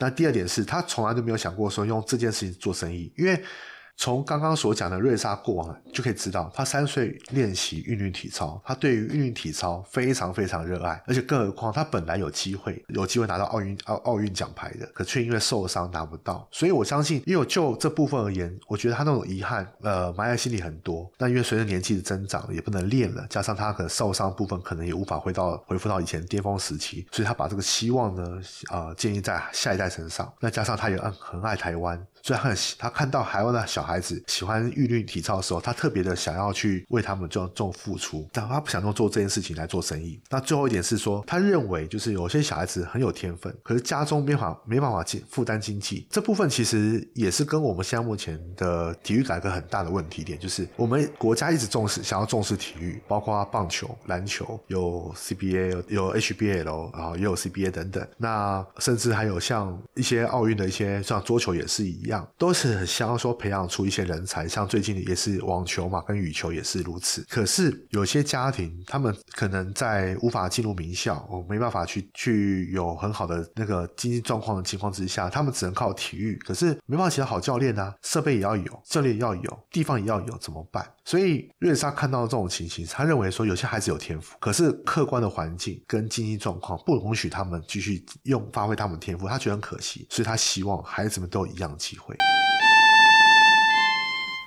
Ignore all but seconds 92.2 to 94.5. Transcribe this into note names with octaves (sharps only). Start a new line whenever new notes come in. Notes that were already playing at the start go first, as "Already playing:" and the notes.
Already playing: G5
A5
C6